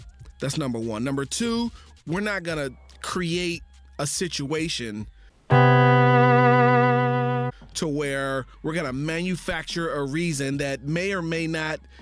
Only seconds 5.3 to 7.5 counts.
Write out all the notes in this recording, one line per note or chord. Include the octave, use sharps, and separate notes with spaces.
C3 B3 G#6